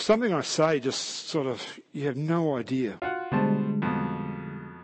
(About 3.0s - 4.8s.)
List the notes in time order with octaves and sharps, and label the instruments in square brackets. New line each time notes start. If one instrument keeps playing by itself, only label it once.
[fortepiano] F4 F#4 F#5
[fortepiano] B2 C5 A5 [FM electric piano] D3 G3 G#3
[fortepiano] F2 B2